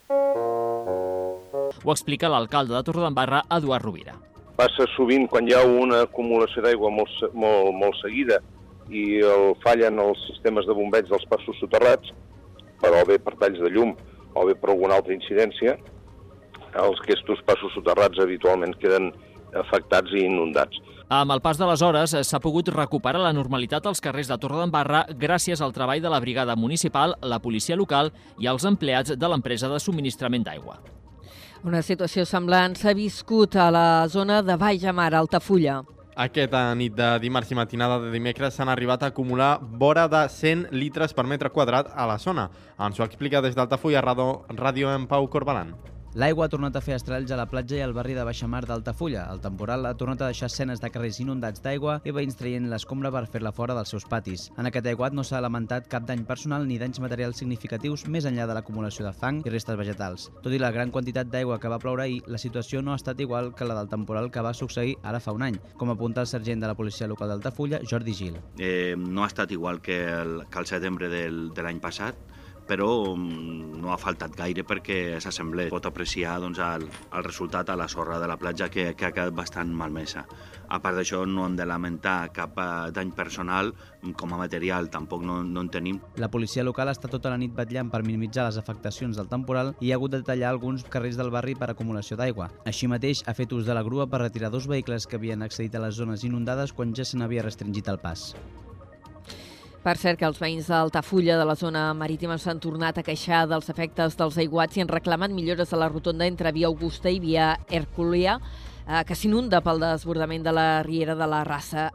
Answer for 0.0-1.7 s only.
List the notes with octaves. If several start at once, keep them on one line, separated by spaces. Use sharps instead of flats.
C#4
A#2
F#2
C#3